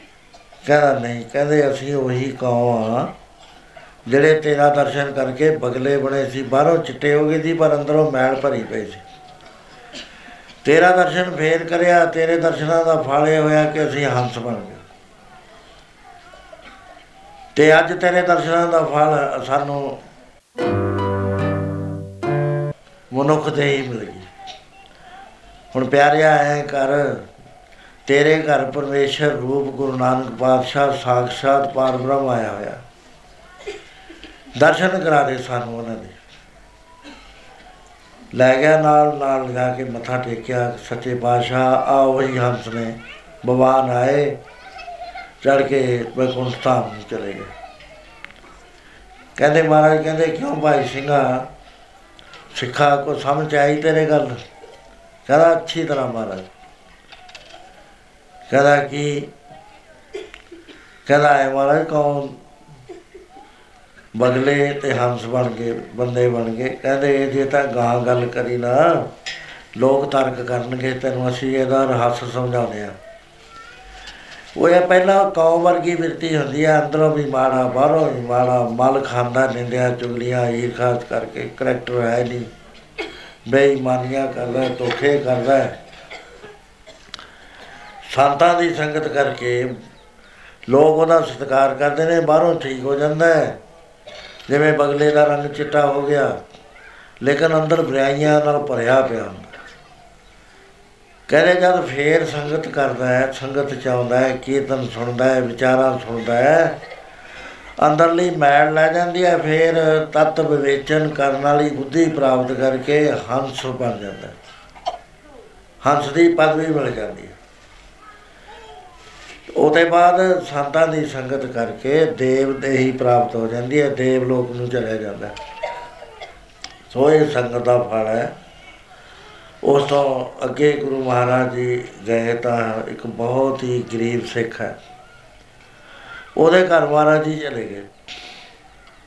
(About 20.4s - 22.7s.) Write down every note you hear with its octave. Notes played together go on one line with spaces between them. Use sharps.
G2 B3 D#4 F4 B4
B5
D#3 D4
D3 F4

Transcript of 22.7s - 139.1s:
ਮਨੁੱਖ ਦੇ ਹੀ ਮਿਲ ਗਈ ਹੁਣ ਪਿਆਰਿਆ, ਐ ਕਰ, ਤੇਰੇ ਘਰ ਪਰਮੇਸ਼ਰ ਰੂਪ ਗੁਰੂ ਨਾਨਕ ਪਾਤਸ਼ਾਹ ਸਾਖਸ਼ਾਤ ਪਾਰਬ੍ਰਹਮ ਆਇਆ ਹੋਇਆ। ਦਰਸ਼ਨ ਕਰਾ ਦੇ ਸਾਨੂੰ ਉਹਨਾਂ ਦੇ। ਲੈ ਗਿਆ ਨਾਲ ਨਾਲ ਲਗਾ ਕੇ ਮੱਥਾ ਟੇਕਿਆ, ਸੱਚੇ ਪਾਤਸ਼ਾਹ ਆ ਉਹੀ ਹੰਸ ਨੇ ਭਗਵਾਨ ਆਏ, ਚੜ ਕੇ ਬੈਕੁੰਠ ਧਾਮ ਨੂੰ ਚਲੇ ਗਏ। ਕਹਿੰਦੇ ਮਹਾਰਾਜ, ਕਹਿੰਦੇ ਕਿਉਂ ਭਾਈ ਸਿੰਘਾ, ਸਿੱਖਾ ਕੋ ਸਮਝ ਆਈ ਤੇਰੇ ਗੱਲ? ਕਹਿੰਦਾ ਅੱਛੀ ਤਰ੍ਹਾਂ ਮਹਾਰਾਜ। ਕਹਿੰਦਾ ਕਿ, ਕਹਿੰਦਾ ਹੈ ਮਹਾਰਾਜ, ਕੌਣ ਬਗਲੇ ਤੇ ਹੰਸ ਬਣ ਗਏ ਬੰਦੇ ਬਣ ਗਏ ਕਹਿੰਦੇ ਇਹ ਜੇ ਤਾਂ ਗਾਂ ਗੱਲ ਕਰੀ ਨਾ ਲੋਕ ਤਰਕ ਕਰਨਗੇ ਤੈਨੂੰ ਅਸੀਂ ਇਹਦਾ ਰਹੱਸ ਸਮਝਾਉਂਦੇ ਆ ਉਹ ਇਹ ਪਹਿਲਾਂ ਕੌਮ ਵਰਗੀ ਬਿਰਤੀ ਹੁੰਦੀ ਆ ਅੰਦਰੋਂ ਵੀ ਮਾੜਾ ਬਾਹਰੋਂ ਵੀ ਮਾੜਾ ਮਲ ਖਾਂਦਾ ਨਿੰਦਿਆ ਚੁਗਲੀਆਂ ਈਰਖਾ ਕਰਕੇ ਕਰੈਕਟਰ ਹੈ ਨਹੀਂ। ਬੇਈਮਾਨੀਆਂ ਕਰਦਾ ਹੈ, ਧੋਖੇ ਕਰਦਾ। ਹੈ ਸੰਤਾਂ ਦੀ ਸੰਗਤ ਕਰਕੇ ਲੋਕ ਉਹਦਾ ਸਤਿਕਾਰ ਕਰਦੇ ਨੇ ਬਾਹਰੋਂ ਠੀਕ ਹੋ ਜਾਂਦਾ ਹੈ। ਜਿਵੇਂ ਬਗਲੇ ਦਾ ਰੰਗ ਚਿੱਟਾ ਹੋ ਗਿਆ, ਲੇਕਿਨ ਅੰਦਰ ਬੁਰਾਈਆਂ ਨਾਲ ਭਰਿਆ ਪਿਆ ਹੁੰਦਾ ਕਹਿੰਦੇ ਜਦ ਫੇਰ ਸੰਗਤ ਕਰਦਾ ਹੈ, ਸੰਗਤ ਚ ਆਉਂਦਾ ਹੈ, ਕੀਰਤਨ ਸੁਣਦਾ ਹੈ, ਵਿਚਾਰਾਂ ਸੁਣਦਾ ਹੈ, ਅੰਦਰਲੀ ਮੈਲ ਲੈ ਜਾਂਦੀ ਹੈ, ਫੇਰ ਤਤ ਵਿਵੇਚਨ ਕਰਨ ਵਾਲੀ ਬੁੱਧੀ ਪ੍ਰਾਪਤ ਕਰਕੇ ਹੰਸ ਬਣ ਜਾਂਦਾ ਹੈ। ਹੰਸ ਦੀ ਪਦਵੀ ਮਿਲ ਜਾਂਦੀ ਹੈ ਉਹਦੇ ਬਾਅਦ ਸੰਤਾਂ ਦੀ ਸੰਗਤ ਕਰਕੇ ਦੇਵ ਦੇਹੀ ਪ੍ਰਾਪਤ ਹੋ ਜਾਂਦੀ ਹੈ, ਦੇਵ ਲੋਕ ਨੂੰ ਚਲਿਆ ਜਾਂਦਾ ਹੈ। ਸੋ ਇਹ ਸੰਗਤ ਦਾ ਫਲ ਹੈ। ਉਸ ਤੋਂ ਅੱਗੇ ਗੁਰੂ ਮਹਾਰਾਜ ਜੀ ਗਏ ਤਾਂ ਇੱਕ ਬਹੁਤ ਹੀ ਗਰੀਬ ਸਿੱਖ ਹੈ। ਉਹਦੇ ਘਰ ਮਹਾਰਾਜ ਜੀ ਚਲੇ ਗਏ।